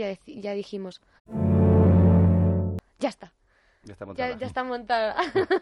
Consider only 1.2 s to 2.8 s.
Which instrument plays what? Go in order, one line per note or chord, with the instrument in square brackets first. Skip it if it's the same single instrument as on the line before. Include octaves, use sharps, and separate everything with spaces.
[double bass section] F#2 D3 F3 F#3 A3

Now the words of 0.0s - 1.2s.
ya, ya dijimos,